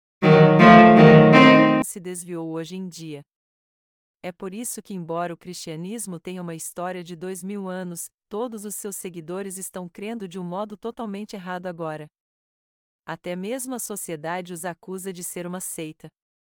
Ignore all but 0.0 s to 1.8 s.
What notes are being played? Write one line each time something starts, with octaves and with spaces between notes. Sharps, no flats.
D#3 F#3
F3 A3
D#3 F#3
C4 D#4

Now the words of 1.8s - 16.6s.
se desviou hoje em dia. É por isso que, embora o cristianismo tenha uma história de dois mil anos, todos os seus seguidores estão crendo de um modo totalmente errado agora. Até mesmo a sociedade os acusa de ser uma seita